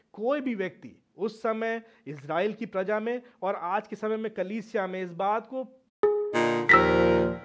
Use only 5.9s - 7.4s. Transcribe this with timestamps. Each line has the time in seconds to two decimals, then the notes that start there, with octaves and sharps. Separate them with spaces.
6.03 G#4
6.34 A#2 D3 D#4
6.69 D#2 A#2 F3 A#4 E6 A#6 B6